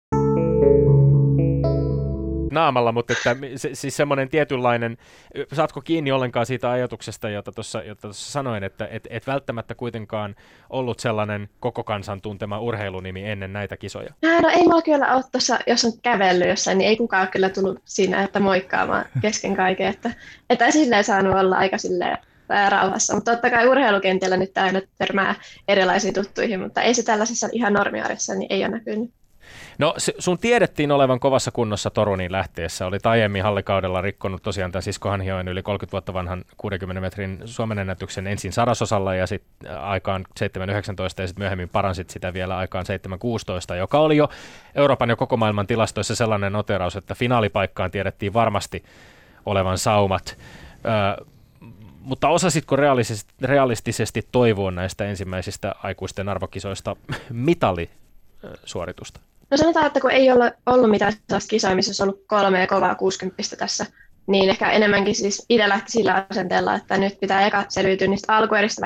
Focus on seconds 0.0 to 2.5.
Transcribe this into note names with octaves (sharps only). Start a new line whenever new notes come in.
C#2 A4
E3
C#3
C#2
C#2
E3
C#3 E4
C#2
C#2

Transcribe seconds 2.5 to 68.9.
naamalla, mutta että se, siis semmoinen tietynlainen, saatko kiinni ollenkaan siitä ajatuksesta, jota tuossa jota sanoin, että et, et välttämättä kuitenkaan ollut sellainen koko kansan tuntema urheilunimi ennen näitä kisoja? No ei mulla kyllä ole tuossa, jos on kävellyt jossain, niin ei kukaan kyllä tullut siinä, että moikkaamaan kesken kaiken, että, että silleen saanut olla aika silleen rauhassa. Mutta totta kai urheilukentällä nyt aina törmää erilaisiin tuttuihin, mutta ei se tällaisessa ihan normiarjessa niin ei ole näkynyt. No sun tiedettiin olevan kovassa kunnossa Toruniin lähteessä. Oli aiemmin hallikaudella rikkonut tosiaan tämän Sisko Hanhioen yli 30 vuotta vanhan 60 metrin Suomen ennätyksen ensin sadasosalla ja sitten aikaan 7.19 ja sitten myöhemmin paransit sitä vielä aikaan 7.16, joka oli jo Euroopan ja koko maailman tilastoissa sellainen noteraus, että finaalipaikkaan tiedettiin varmasti olevan saumat. Öö, mutta osasitko realistisesti, realistisesti toivoa näistä ensimmäisistä aikuisten arvokisoista mitalisuoritusta? No sanotaan, että kun ei ole ollut mitään sellaista kisaa, missä olisi ollut kolme ja kovaa 60 tässä, niin ehkä enemmänkin siis itse lähti sillä asenteella, että nyt pitää eka selviytyä niistä alkueristä